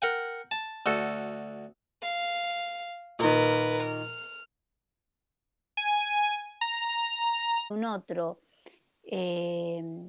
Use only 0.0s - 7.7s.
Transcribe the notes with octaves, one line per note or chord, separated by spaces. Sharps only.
A#4 F#5 G5
A5
D2 F#4 A4
F5
A#2 D#3 A#4 B4
F6
G#5
A#5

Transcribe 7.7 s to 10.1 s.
un otro eh,